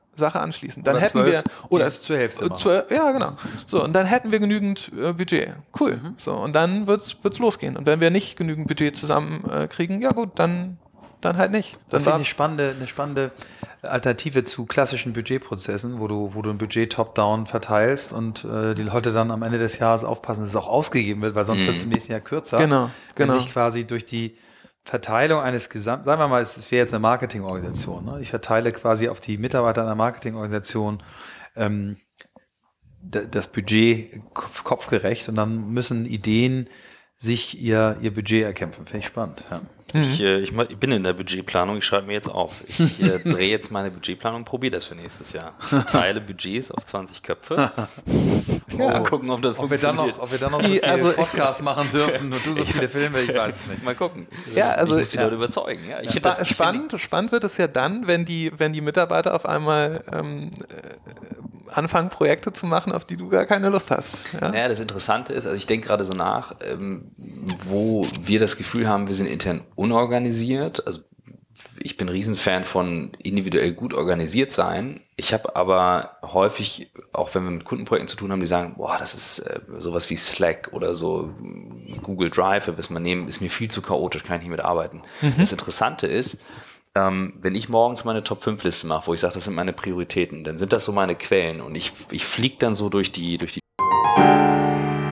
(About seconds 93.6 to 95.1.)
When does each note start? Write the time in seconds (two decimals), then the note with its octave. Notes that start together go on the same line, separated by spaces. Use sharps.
93.79 C6
93.91 A#5
94.04 G#5
94.16 D2 D3 G#3 D4 G5